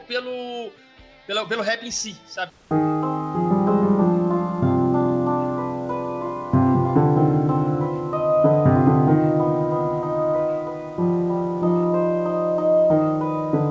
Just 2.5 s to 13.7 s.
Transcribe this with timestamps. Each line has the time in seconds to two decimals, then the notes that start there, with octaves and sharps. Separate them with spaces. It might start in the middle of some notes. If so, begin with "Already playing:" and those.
2.71 D#3 G#4
3.03 C4
3.34 F3 G#4
3.51 G3
3.67 G#3 C4
3.83 G3
3.99 F3 D4
4.30 F4
4.62 C3 F5
4.94 D4
5.26 D4
5.58 B4
5.89 B4
6.21 F4
6.53 C3 F4
6.75 C3
6.85 F4
6.95 D3
7.16 D#3 C4
7.49 C4
7.81 B4
8.13 D#5
8.44 D3 B4
8.65 C3
8.75 F4
8.87 D3
9.07 D#3 D#4
9.40 B3
9.71 B3
10.03 D#4
10.34 B4
10.67 B4
10.98 F3 G3
11.30 G3
11.62 F3 D#4
11.94 C5
12.26 D#4
12.58 D#4
12.90 D#3 D#4
13.21 B4
13.53 D3 B4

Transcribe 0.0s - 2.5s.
pelo, pelo, pelo rap em si, sabe?